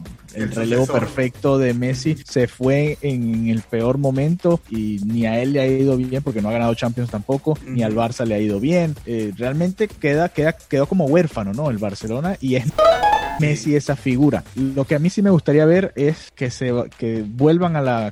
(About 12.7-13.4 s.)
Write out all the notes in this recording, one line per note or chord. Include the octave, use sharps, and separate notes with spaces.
D#5
E5
B3 F#5
G#5
A5
C#3